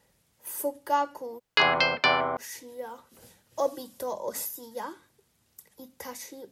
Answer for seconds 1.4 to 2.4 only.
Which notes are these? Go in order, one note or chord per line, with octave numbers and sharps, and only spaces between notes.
E2 C3 E3 G#4
C5
E2 C3 E3 D5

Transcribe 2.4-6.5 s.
Uchiha, Obito Uchiha, Itachi